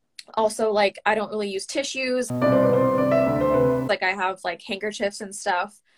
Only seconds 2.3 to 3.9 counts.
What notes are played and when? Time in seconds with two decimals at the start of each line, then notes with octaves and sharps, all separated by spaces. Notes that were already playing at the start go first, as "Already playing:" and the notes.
Already playing: B2
2.42 C2 D5
2.52 C5
2.63 B4
2.69 C2 C5
2.98 C3 D5
3.11 E5
3.26 D2
3.41 C5
3.54 C3 B4